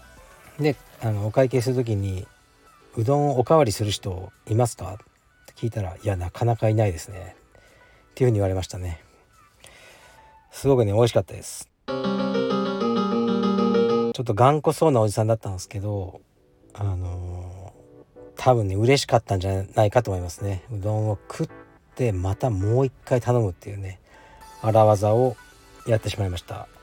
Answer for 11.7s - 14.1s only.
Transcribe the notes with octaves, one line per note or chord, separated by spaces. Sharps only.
C3 C#4
G3 C#4
C3 C#4
C3 A#4
G3 G#4
G3 C#4
A#2 G#4
G3 G#4
A#2
G3
G3 G#4
A#2 G#4
A#2 A#4
A#2 G#4